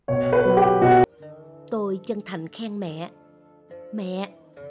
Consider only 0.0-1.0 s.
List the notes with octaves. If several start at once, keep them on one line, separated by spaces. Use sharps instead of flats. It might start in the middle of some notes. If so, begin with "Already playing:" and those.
B2 C#5
B4
F#3
G4
B2 F#4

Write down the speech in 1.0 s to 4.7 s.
Tôi chân thành khen mẹ. Mẹ